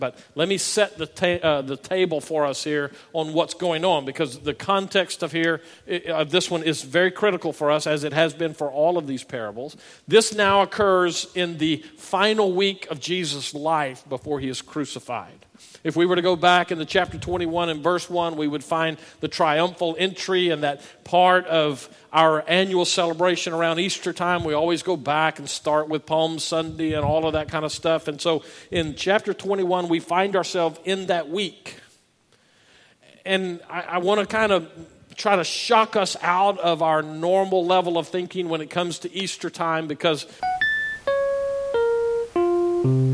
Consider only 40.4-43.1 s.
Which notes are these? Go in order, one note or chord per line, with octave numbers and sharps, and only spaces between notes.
F#5
A6
C#5
A#4
F4
C3